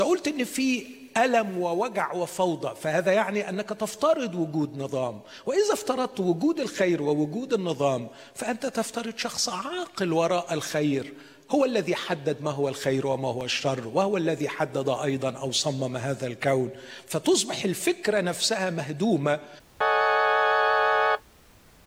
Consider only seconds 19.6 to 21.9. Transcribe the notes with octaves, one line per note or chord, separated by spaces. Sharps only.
A4 C#5 D#5 F#5 G#5